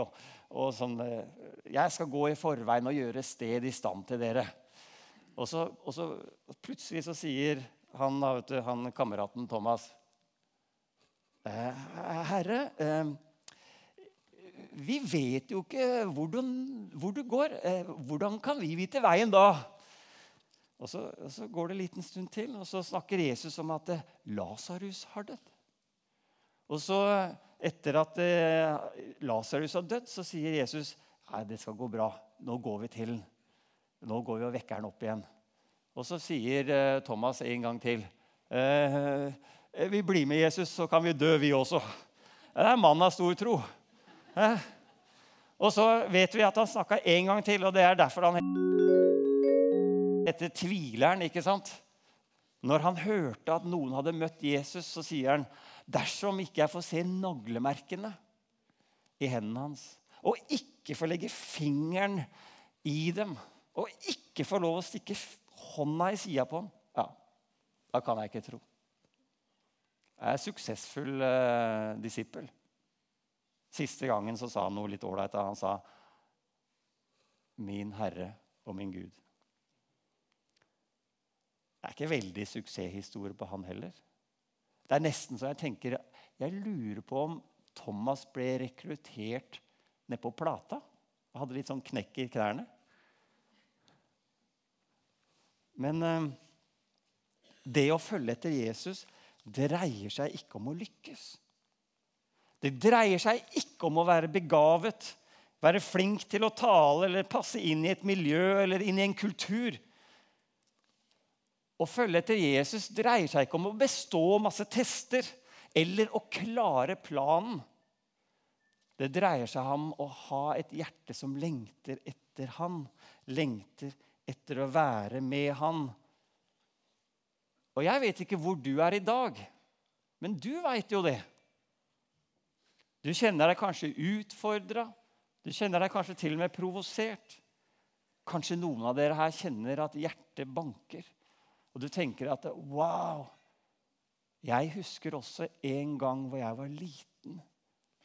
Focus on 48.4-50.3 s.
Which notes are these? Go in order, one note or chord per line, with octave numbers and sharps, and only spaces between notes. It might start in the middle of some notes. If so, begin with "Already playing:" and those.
Already playing: F#3 C#4
F#4
G#4
C#4 F#4
C#5
A#4
G#4
C#4 G#4
C#5
A#4
F#3 G#4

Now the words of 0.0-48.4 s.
Og, og sånn, eh, jeg skal gå i forveien og gjøre sted i stand til dere. Og så, og så plutselig så sier han, du, han kameraten Thomas «Eh, Herre, eh, vi vet jo ikke hvor du, hvor du går. Eh, hvordan kan vi vite veien da? Og så, og så, går det en liten stund til, og så snakker Jesus om at Lasarus har dødd. Og så, etter at Lasarus har dødd, så sier Jesus nei, det skal gå bra. Nå går vi til den. Nå går vi og vekker han opp igjen. Og så sier eh, Thomas en gang til. Eh, eh, vi blir med Jesus, så kan vi dø, vi også. Det er en mann av stor tro. Og så vet vi at han snakka en gang til, og det er derfor han